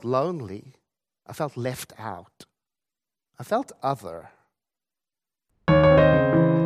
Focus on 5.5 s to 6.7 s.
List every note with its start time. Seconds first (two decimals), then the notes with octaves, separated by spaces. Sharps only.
5.68 D#2 C#5
5.84 C#5
5.90 C4
5.97 C5 D#5
6.12 C#3
6.33 E3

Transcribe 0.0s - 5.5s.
lonely. I felt left out. I felt other.